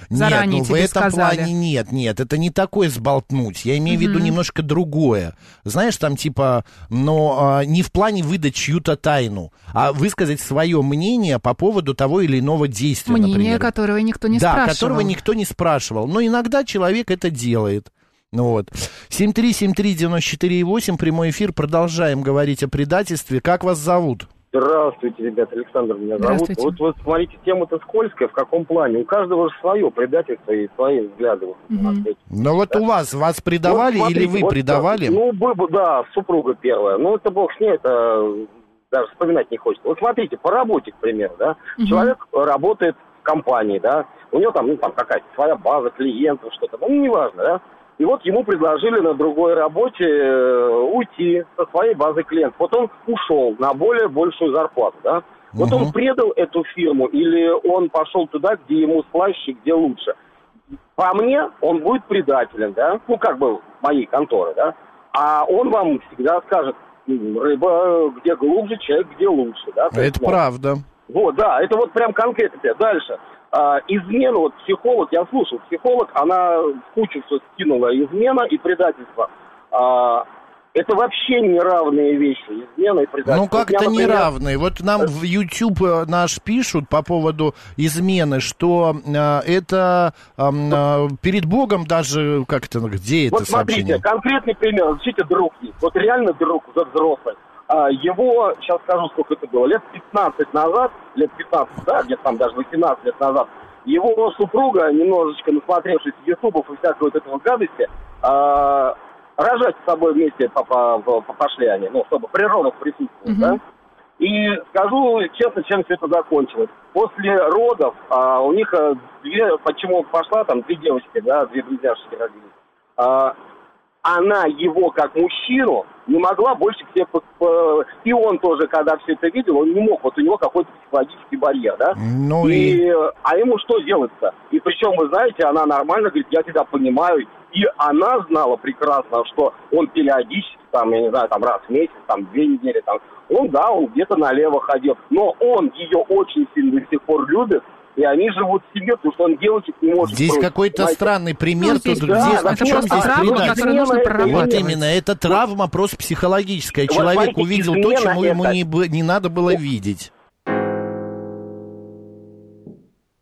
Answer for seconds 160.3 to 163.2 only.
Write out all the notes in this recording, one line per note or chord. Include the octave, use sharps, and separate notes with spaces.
G#2 E3 G#3 C4 F#4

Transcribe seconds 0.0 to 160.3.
нет, Заранее ну в тебе этом сказали. плане нет, нет, это не такое сболтнуть. Я имею в виду немножко другое. Знаешь, там типа, но а, не в плане выдать чью-то тайну, а высказать свое мнение по поводу того или иного действия, Мнение, например. которого никто не да, спрашивал. которого никто не спрашивал. Но иногда человек это делает. Ну вот. 7373948, прямой эфир. Продолжаем говорить о предательстве. Как вас зовут? Здравствуйте, ребята, Александр меня зовут. Вот, вот смотрите, тема-то скользкая, в каком плане? У каждого же свое предательство и свои взгляды. эти. Ну вот у вас, вас предавали Вот или смотрите, вы вот, предавали? Ну, бы, бы, да, супруга первая. Ну, это бог с ней, это даже вспоминать не хочется. Вот смотрите, по работе, к примеру, да, человек работает в компании, да, у него там, ну, там какая-то своя база клиентов, что-то, ну, неважно, да. И вот ему предложили на другой работе э, уйти со своей базы клиентов. Вот он ушел на более большую зарплату, да. Вот он предал эту фирму или он пошел туда, где ему слаще, где лучше. По мне, он будет предателем, да, ну, как бы, моей конторы, да, а он вам всегда скажет, рыба где глубже, человек где лучше, да. То есть, Это ну, правда. Вот, да, это вот прям конкретно. Дальше. А, измена, вот психолог, я слушал, психолог, она в кучу все скинула, измена и предательство. А, это вообще неравные вещи, измена и предательство. Ну как Я, это например, неравные? Вот нам в YouTube э, наш пишут по поводу измены, что э, это э, перед Богом даже как это, где это Вот смотрите, сообщение? конкретный пример. Смотрите, друг есть. Вот реально друг, уже взрослый. А, его, сейчас скажу, сколько это было, лет 15 назад, лет 15, да, где-то там даже 18 лет назад, его супруга, немножечко насмотревшись ютубов и всякой вот этого гадости, а, рожать с собой вместе по- по- по- пошли они, ну, чтобы при родах присутствовать, да. И скажу честно, чем все это закончилось. После родов а, у них а, две, почему пошла, там две девочки, да, две близняшки родились. А, она его как мужчину не могла больше к себе... И он тоже, когда все это видел, он не мог. Вот у него какой-то психологический барьер, да? Ну и... и... А ему что делать-то? И причем, вы знаете, она нормально говорит, я тебя понимаю. И она знала прекрасно, что он периодически, там, я не знаю, там раз в месяц, там, две недели, там, он, да, он где-то налево ходил. Но он ее очень сильно до сих пор любит, и они живут в семье, потому что он девочек не может Здесь какой-то странный пример. Ну, здесь тут, да, где- это в чем просто здесь травма, которую нужно это проработать. Вот именно, это травма просто психологическая. Вот Человек смотрите, увидел то, чему ему это- не, бы- не надо было видеть.